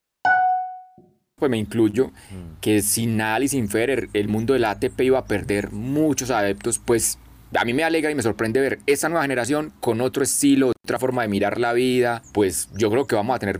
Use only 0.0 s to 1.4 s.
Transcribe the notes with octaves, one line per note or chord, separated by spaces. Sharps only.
F#5